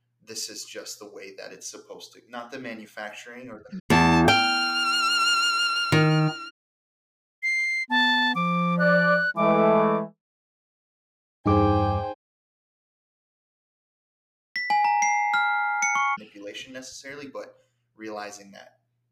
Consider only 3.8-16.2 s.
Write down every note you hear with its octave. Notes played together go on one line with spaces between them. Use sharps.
E2 A5
G5 F6
D#3
C7
B3 A5
F3 D6
D5 F#6
E3 G#3 A3 D6
E2 G2 D#4 G#4 C5 G5 G#5 D6
B6
G#5
A#5
C7
F6
C#7
C#6